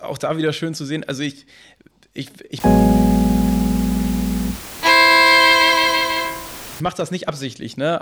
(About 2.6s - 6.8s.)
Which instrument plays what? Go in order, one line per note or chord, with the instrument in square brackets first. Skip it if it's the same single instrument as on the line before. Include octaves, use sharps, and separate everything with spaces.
[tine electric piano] A1 F#3 G#3 B3 G#5
[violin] E4 C5